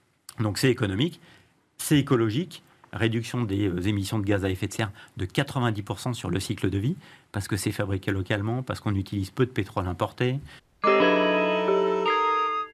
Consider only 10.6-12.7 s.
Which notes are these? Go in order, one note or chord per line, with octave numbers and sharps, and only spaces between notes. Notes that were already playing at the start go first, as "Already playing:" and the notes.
G#3 C4 D#4 G4 A4 D#5 D6
F#3 D4 E4 B4 G#6
G4
A#4 D#6 G#6 C7 F7